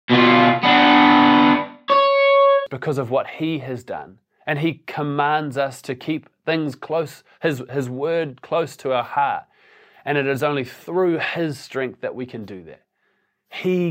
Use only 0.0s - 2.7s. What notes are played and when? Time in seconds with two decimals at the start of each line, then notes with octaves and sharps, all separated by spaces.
0.10 B2 F4
0.64 B3 D4
1.90 C#5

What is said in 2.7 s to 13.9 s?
because of what he has done. And he commands us to keep things close, his, his word close to our heart. And it is only through his strength that we can do that. He